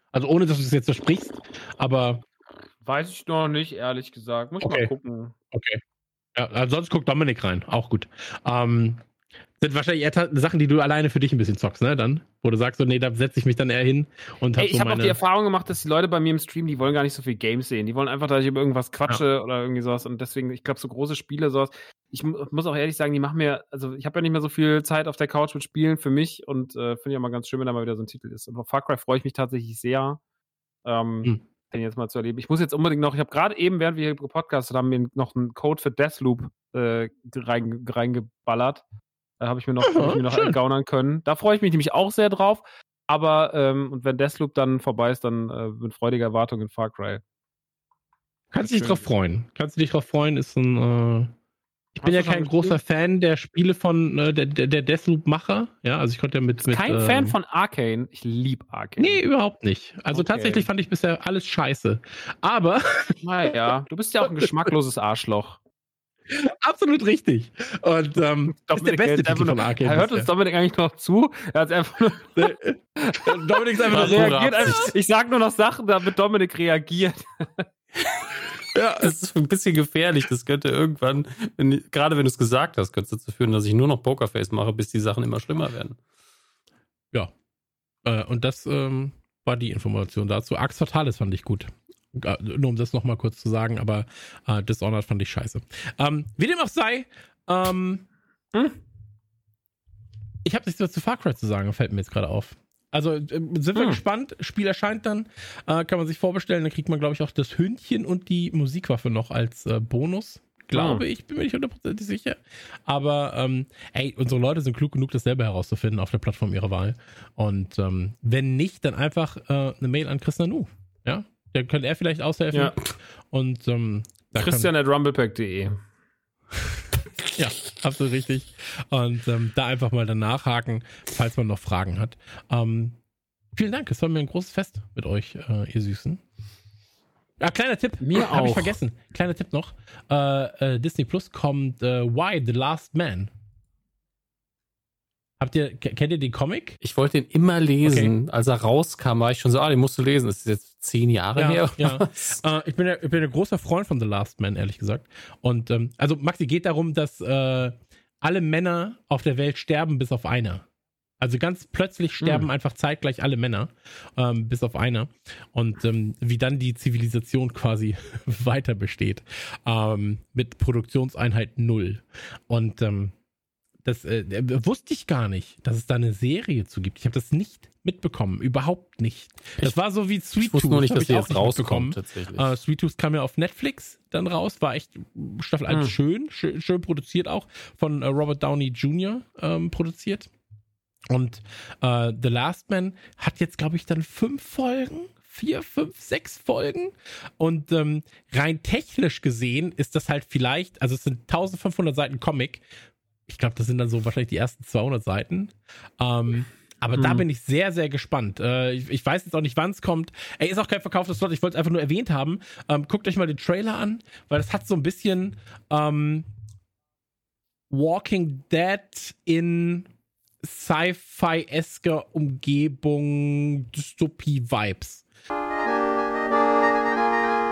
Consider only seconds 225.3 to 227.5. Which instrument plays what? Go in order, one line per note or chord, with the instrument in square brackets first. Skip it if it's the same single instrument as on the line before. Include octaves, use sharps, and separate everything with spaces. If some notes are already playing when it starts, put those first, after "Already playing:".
Already playing: [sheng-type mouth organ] D4 F4 G#4
D#5
A#5
A#3 D4 G4 G#5
G#5
D#5
A#3 D4 G#4 D5
A#5
G#5
A#5
G5
A#3 F4 G#4 G#5
A#5
G5
G#5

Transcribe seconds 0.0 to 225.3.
Also ohne, dass du es jetzt versprichst, aber. Weiß ich noch nicht, ehrlich gesagt. Muss okay. mal gucken. Okay. Ja, sonst guckt Dominik rein. Auch gut. Ähm, sind wahrscheinlich eher Sachen, die du alleine für dich ein bisschen zockst, ne? Dann, wo du sagst, so, nee, da setze ich mich dann eher hin und hab Ey, Ich so habe auch die Erfahrung gemacht, dass die Leute bei mir im Stream, die wollen gar nicht so viel Games sehen. Die wollen einfach, dass ich über irgendwas quatsche ja. oder irgendwie sowas. Und deswegen, ich glaube, so große Spiele, sowas. Ich muss auch ehrlich sagen, die machen mir, also ich habe ja nicht mehr so viel Zeit auf der Couch mit Spielen für mich und äh, finde ich auch mal ganz schön, wenn da mal wieder so ein Titel ist. Und auf Far Cry freue ich mich tatsächlich sehr. Ähm, hm. Den jetzt mal zu erleben. Ich muss jetzt unbedingt noch, ich habe gerade eben, während wir hier gepodcastet haben, mir noch einen Code für Deathloop äh, reingeballert. Da habe ich mir noch, ich mir noch gaunern können. Da freue ich mich nämlich auch sehr drauf. Aber ähm, und wenn Deathloop dann vorbei ist, dann äh, mit freudiger Erwartung in Far Cry. Kannst du dich drauf freuen? Kannst du dich drauf freuen? Ist ein. Äh, ich bin ja kein großer Fan der Spiele von äh, der, der Deathloop-Macher. Ja, also ich konnte ja mit. mit kein ähm, Fan von Arcane. Ich liebe Arcane. Nee, überhaupt nicht. Also okay. tatsächlich fand ich bisher alles scheiße. Aber. Naja, du bist ja auch ein geschmackloses Arschloch. Absolut richtig. Und ähm, das ist der beste Titel von Arcane. Hört uns Dominik eigentlich noch zu? Er hat einfach nur Dominik ist einfach nur reagiert. Einfach, ich sag nur noch Sachen, damit Dominik reagiert. Ja, es ist ein bisschen gefährlich. Das könnte irgendwann, wenn, gerade wenn du es gesagt hast, könnte es dazu führen, dass ich nur noch Pokerface mache, bis die Sachen immer schlimmer werden. Ja. Äh, und das ähm, war die Information dazu. Axe Fatalis fand ich gut. Äh, nur um das nochmal kurz zu sagen, aber äh, Dishonored fand ich scheiße. Ähm, wie dem auch sei, ähm, hm? ich habe nichts zu Far Cry zu sagen, fällt mir jetzt gerade auf. Also äh, sind wir hm. gespannt. Spiel erscheint dann, äh, kann man sich vorbestellen. Dann kriegt man, glaube ich, auch das Hündchen und die Musikwaffe noch als äh, Bonus. Glaube hm. ich, bin mir nicht hundertprozentig sicher. Aber ähm, ey, unsere Leute sind klug genug, das selber herauszufinden auf der Plattform ihrer Wahl. Und ähm, wenn nicht, dann einfach äh, eine Mail an Chris Nanu Ja, da könnte er vielleicht aushelfen. Ja. Und ähm, Christian at rumblepack.de. Ja, absolut richtig. Und ähm, da einfach mal dann nachhaken, falls man noch Fragen hat. Ähm, vielen Dank, es war mir ein großes Fest mit euch, äh, ihr Süßen. Ah, kleiner Tipp. Mir Hab ich auch. vergessen. Kleiner Tipp noch. Äh, äh, Disney Plus kommt äh, Why the Last Man. Habt ihr, ke- kennt ihr den Comic? Ich wollte den immer lesen. Als er rauskam, war ich schon so, ah, den musst du lesen. Das ist jetzt zehn Jahre Ja, her. ja. Äh, ich, bin ja, ich bin ein großer Freund von The Last Man, ehrlich gesagt. Und ähm, also Maxi geht darum, dass äh, alle Männer auf der Welt sterben, bis auf einer. Also ganz plötzlich sterben Hm. einfach zeitgleich alle Männer, ähm, bis auf einer. Und ähm, wie dann die Zivilisation quasi weiter besteht. Ähm, mit Produktionseinheit null. Und ähm, das äh, äh, wusste ich gar nicht, dass es da eine Serie zu gibt. Ich habe das nicht mitbekommen, überhaupt nicht. Das war so wie Sweet Ich wusste Tooth, nur nicht, dass ich auch jetzt nicht rauskommt, tatsächlich. Äh, Sweet Tooth kam ja auf Netflix dann raus, war echt Staffel 1 Hm. schön, schön, schön produziert auch, von äh, Robert Downey Jr. Ähm, produziert. Und äh, The Last Man hat jetzt, glaube ich, dann fünf Folgen, vier, fünf, sechs Folgen. Und ähm, rein technisch gesehen ist das halt vielleicht, also es sind 1500 Seiten Comic. Ich glaube, das sind dann so wahrscheinlich die ersten 200 Seiten. Ähm, aber da Mhm. bin ich sehr, sehr gespannt. Äh, ich, ich weiß jetzt auch nicht, wann es kommt. Ey, ist auch kein verkauftes Slot. Ich wollte es einfach nur erwähnt haben. Ähm, guckt euch mal den Trailer an, weil das hat so ein bisschen ähm, Walking Dead in Sci-Fi-esker Umgebung, Dystopie-Vibes.